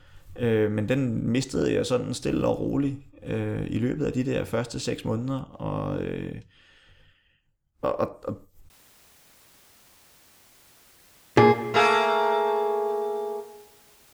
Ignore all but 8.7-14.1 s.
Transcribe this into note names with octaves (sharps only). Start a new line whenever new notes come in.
A#2 G#4
A3 A#3 G#4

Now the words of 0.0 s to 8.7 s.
Øh, men den mistede jeg sådan stille og roligt øh, i løbet af de der første seks måneder. Og, øh, og, og, og